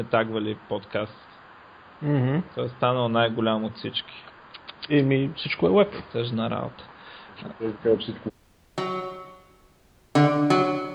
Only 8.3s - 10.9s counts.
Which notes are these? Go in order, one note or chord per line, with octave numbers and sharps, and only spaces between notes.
F#3
D3
F#3